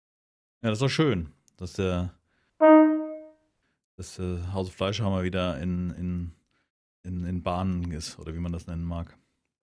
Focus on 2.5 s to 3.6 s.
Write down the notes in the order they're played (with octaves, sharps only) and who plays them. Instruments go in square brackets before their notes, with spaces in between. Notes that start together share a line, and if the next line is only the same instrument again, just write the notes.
[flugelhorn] D#4